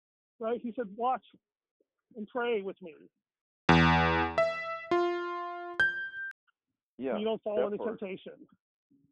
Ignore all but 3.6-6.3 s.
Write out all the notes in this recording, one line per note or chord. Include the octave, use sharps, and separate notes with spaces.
E2
E5
F4
G6